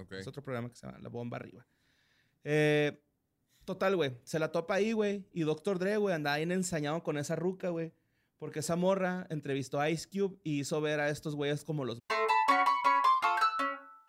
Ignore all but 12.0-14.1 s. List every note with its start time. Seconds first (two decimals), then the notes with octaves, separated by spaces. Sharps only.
12.10 A3 A#5 C6
12.29 A5 B5
12.48 C#4 F#4 B5 C#6
12.66 B5 C#6
12.84 C#4 B5 C#6
13.04 C6 D6
13.22 F4 A4 C#6 D#6
13.37 G6
13.41 E6 F#6
13.59 C#4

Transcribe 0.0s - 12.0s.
Ok. Es otro programa que se llama La Bomba Arriba. Eh, total, güey, se la topa ahí, güey, y Dr. Dre, güey, andaba bien ensañado con esa ruca, güey, porque esa morra entrevistó a Ice Cube y hizo ver a estos güeyes como los